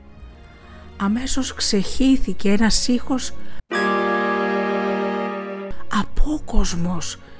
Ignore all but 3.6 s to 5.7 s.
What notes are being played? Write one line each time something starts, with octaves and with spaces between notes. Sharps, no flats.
G3 A#3 F4 G#4 D#5 D6 G#6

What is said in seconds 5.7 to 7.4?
απόκοσμος